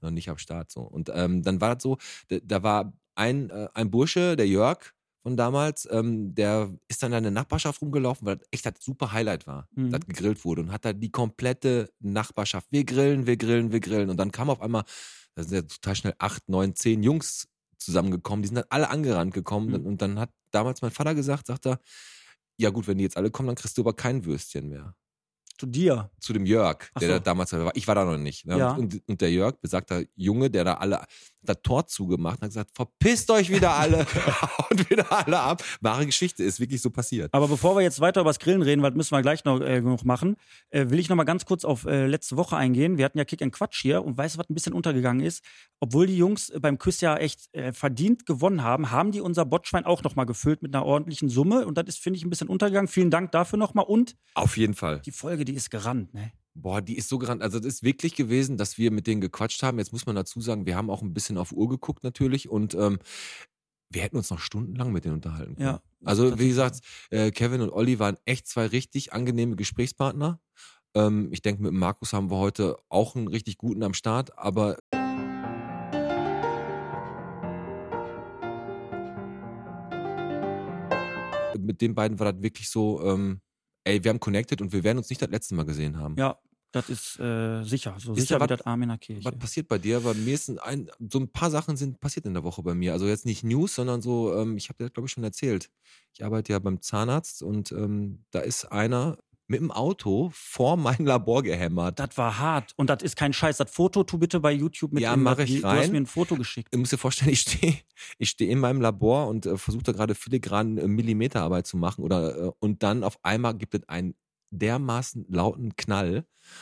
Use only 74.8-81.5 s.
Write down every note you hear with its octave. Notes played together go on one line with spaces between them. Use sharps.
C2 C4
C2
A#2
F3
D2 D4
F4
D2
G4
C3 A#4
G3
F1
F3
F2
C3
A#1 A#4
A#1
A#2 F4
G3
C2 F4
C2
A#2
F3
G1 F4
G4
G1 F4
D4
G2 G4
F3
A#1 C5
A#1
D5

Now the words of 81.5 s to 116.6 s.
mit den beiden war das wirklich so, ähm, ey, wir haben connected und wir werden uns nicht das letzte Mal gesehen haben. Ja, das ist äh, sicher. So Ist sicher da wie das Arm in der Kirche. Was passiert bei dir? Bei mir ist ein, so ein paar Sachen sind passiert in der Woche bei mir. Also jetzt nicht News, sondern so, ähm, ich habe dir glaube ich schon erzählt. Ich arbeite ja beim Zahnarzt und ähm, da ist einer mit dem Auto vor mein Labor gehämmert. Das war hart. Und das ist kein Scheiß. Das Foto tu bitte bei YouTube mit Ja, in mach das- ich Du hast rein. mir ein Foto geschickt. Du musst dir vorstellen, ich stehe ich steh in meinem Labor und äh, versuche da gerade filigran äh, Millimeterarbeit zu machen oder äh, und dann auf einmal gibt es einen dermaßen lauten Knall